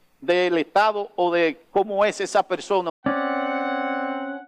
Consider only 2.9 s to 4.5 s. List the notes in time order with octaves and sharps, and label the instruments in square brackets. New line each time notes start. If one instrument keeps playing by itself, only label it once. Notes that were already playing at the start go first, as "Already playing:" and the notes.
[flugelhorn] C4 [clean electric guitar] C#4 [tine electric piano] D5 [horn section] F#5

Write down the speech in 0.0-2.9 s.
del estado o de cómo es esa persona.